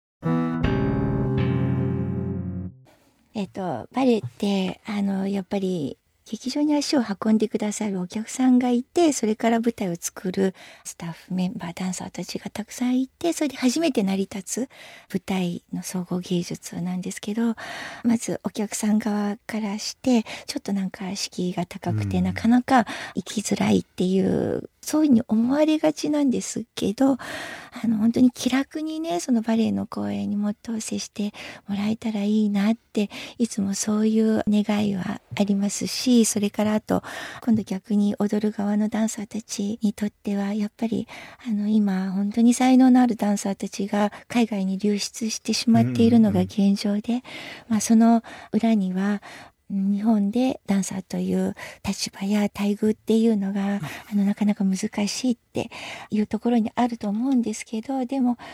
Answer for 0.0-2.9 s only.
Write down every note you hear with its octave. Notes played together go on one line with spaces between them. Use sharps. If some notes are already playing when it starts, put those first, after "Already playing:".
E3 B3
D1 A1 F#2 C3 G#3 C#4 G4
F#2 A#2 F3